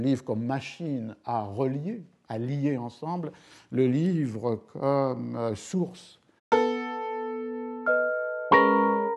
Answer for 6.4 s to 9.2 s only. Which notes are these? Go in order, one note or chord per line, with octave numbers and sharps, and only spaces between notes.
B3 A4
B4 D#5 F6
G#3 C#4 A#4 B4 A#5 B5 C#6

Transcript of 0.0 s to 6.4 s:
livre comme machine à relier, à lier ensemble, le livre comme source